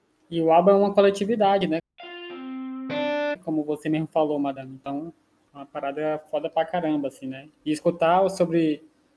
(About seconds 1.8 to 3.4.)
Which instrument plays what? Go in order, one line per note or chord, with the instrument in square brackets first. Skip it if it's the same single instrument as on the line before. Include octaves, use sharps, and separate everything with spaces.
[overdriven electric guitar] F4 F5
C4
[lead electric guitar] D4